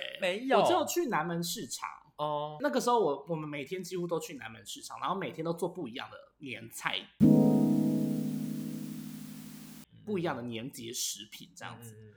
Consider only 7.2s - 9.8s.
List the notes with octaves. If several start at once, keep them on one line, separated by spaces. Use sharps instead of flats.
D#3 G#3 A3 B3 C#4 D#4